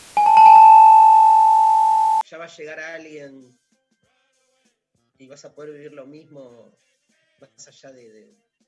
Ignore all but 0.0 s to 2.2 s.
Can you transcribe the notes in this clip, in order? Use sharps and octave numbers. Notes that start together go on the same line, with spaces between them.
G#5
A5
A5
G#5
A5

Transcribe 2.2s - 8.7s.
Ya va a llegar alguien y vas a poder vivir lo mismo más allá de, de,